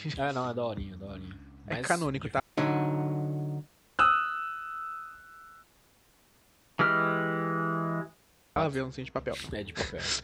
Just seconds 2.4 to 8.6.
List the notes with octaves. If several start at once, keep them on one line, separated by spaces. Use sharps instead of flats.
D3 F#3 D#4
D#6 E6 F#6
E3 G#3 G4 F6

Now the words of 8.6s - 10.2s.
fato, Aviãozinho de papel. É de papel.